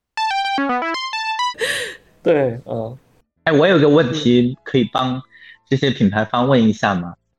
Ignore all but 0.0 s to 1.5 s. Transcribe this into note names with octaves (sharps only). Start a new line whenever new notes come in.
A5
G5
G5
C#4
B3
E4
C6
A5
B5